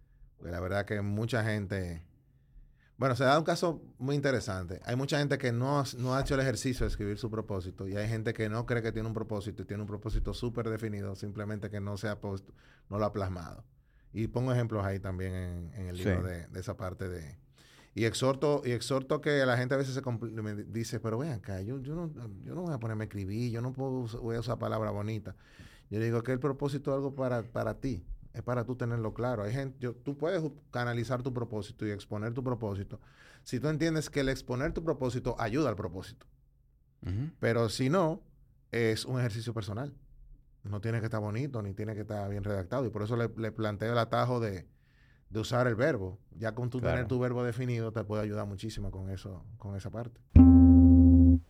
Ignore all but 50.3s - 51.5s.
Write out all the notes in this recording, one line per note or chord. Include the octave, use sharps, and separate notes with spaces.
E2 B3 C4